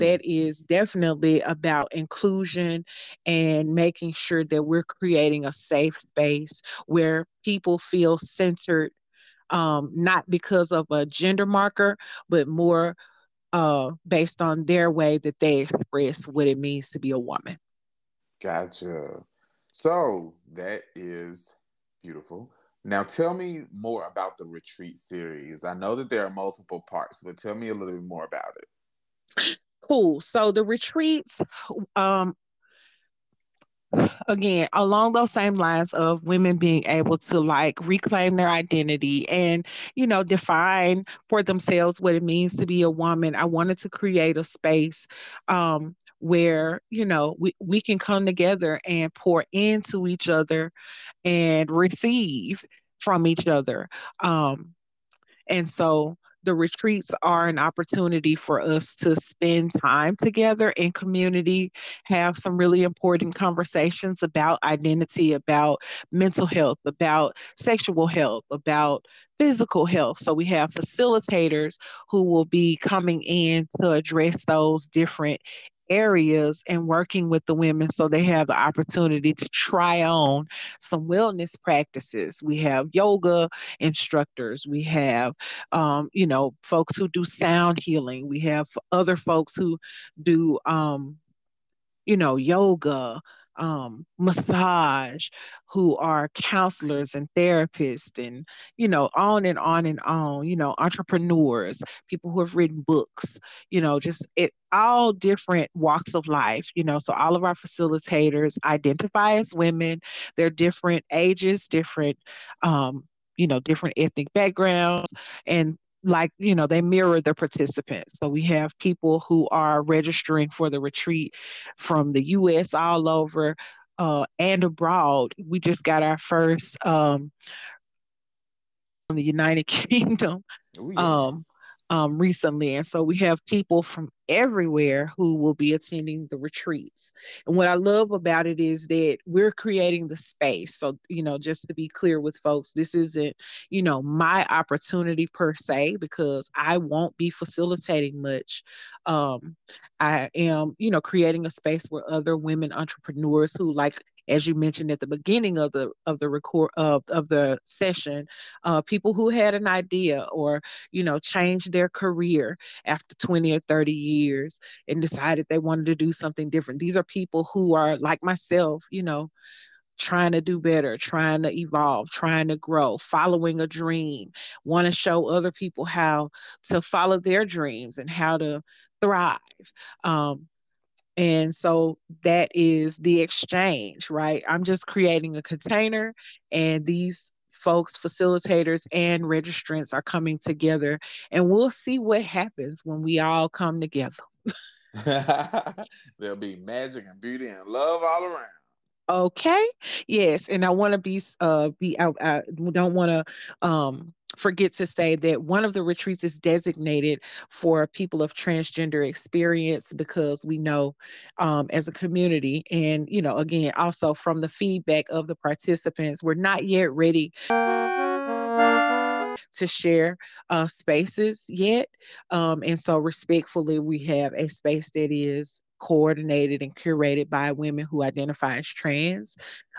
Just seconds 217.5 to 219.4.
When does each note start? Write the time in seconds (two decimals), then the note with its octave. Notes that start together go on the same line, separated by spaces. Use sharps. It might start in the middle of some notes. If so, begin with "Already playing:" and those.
Already playing: A#3 G5
217.67 F#4
217.97 C#4
218.27 A#3
218.58 D4 F5
218.89 B3
219.19 G#4